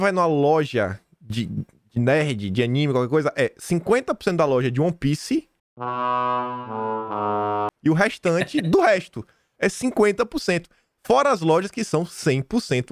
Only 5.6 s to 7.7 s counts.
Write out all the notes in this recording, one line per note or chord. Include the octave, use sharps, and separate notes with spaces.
B2
A2
G#2